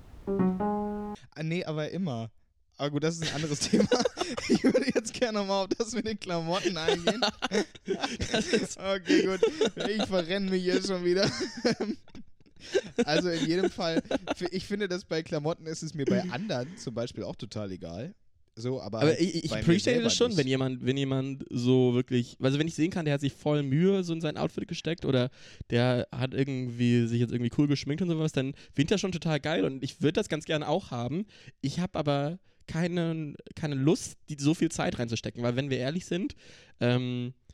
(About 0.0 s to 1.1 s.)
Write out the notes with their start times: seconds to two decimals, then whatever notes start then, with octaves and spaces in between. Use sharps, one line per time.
0.27 G3
0.39 F#3
0.60 G#3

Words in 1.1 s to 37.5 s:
Ah, Nee, aber immer. Aber gut, das ist ein anderes Thema. Ich würde jetzt gerne mal auf das mit den Klamotten eingehen. Okay, gut. Ich verrenne mich hier schon wieder. Also in jedem Fall, ich finde, dass bei Klamotten ist es mir bei anderen zum Beispiel auch total egal. So, aber, Aber ich, ich appreciate das schon, nicht. wenn jemand, wenn jemand so wirklich, also wenn ich sehen kann, der hat sich voll Mühe so in sein Outfit gesteckt oder der hat irgendwie sich jetzt irgendwie cool geschminkt und sowas, dann finde ich das schon total geil und ich würde das ganz gerne auch haben. Ich habe aber keine, keine Lust, die so viel Zeit reinzustecken, weil wenn wir ehrlich sind, ähm,